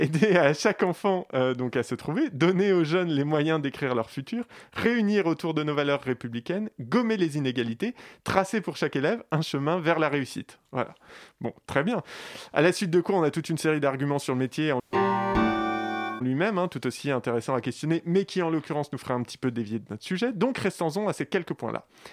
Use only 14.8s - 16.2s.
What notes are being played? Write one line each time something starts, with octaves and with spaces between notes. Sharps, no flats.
A#2 G3 A#3 D4 G4 D5
A2 G#3 A3 D4 F#4 F#5 G5 D6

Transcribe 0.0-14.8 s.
Aider à chaque enfant euh, donc à se trouver, donner aux jeunes les moyens d'écrire leur futur, réunir autour de nos valeurs républicaines, gommer les inégalités, tracer pour chaque élève un chemin vers la réussite. Voilà. Bon, très bien. À la suite de quoi, on a toute une série d'arguments sur le métier en